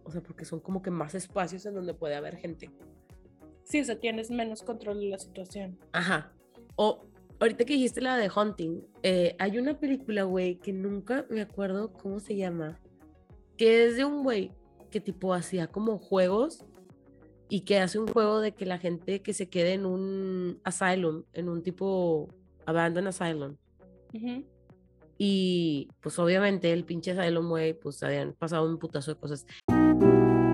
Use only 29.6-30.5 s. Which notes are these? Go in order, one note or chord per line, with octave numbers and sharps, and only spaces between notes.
B1 D#4
B2 G3 E4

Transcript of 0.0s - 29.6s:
O sea, porque son como que más espacios en donde puede haber gente. Sí, o sea, tienes menos control de la situación. Ajá. O ahorita que dijiste la de Hunting, eh, hay una película, güey, que nunca me acuerdo cómo se llama, que es de un güey que tipo hacía como juegos y que hace un juego de que la gente que se quede en un asylum, en un tipo abandoned asylum, y pues obviamente el pinche Asylum Way, pues habían pasado un putazo de cosas.